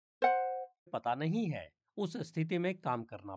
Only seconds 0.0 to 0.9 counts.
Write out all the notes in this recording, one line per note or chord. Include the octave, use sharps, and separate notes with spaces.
C5 F#5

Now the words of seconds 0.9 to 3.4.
पता नहीं है, उस स्थिति में काम करना